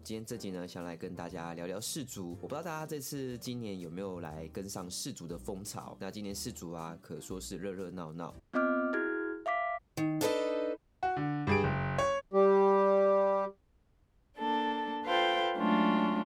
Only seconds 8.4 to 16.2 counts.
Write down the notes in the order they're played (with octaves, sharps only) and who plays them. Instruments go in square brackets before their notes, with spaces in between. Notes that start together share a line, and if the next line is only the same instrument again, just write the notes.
[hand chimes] B3 C4 F4 D#5 D6 F6
E4 F#4 G#4 F6 G#6
E5 F5 D6 B6
[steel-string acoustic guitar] D#3
D4 D#4 A4 B4 C#5 D#5
[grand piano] F#4
D3
G2 G#4 D7
F#1
C#5
[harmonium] G3 G4
[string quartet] A#3 D4 A4
F4 A4 B4 C5 F5 G5
F#3 G#3 A3 C#4 D4 F4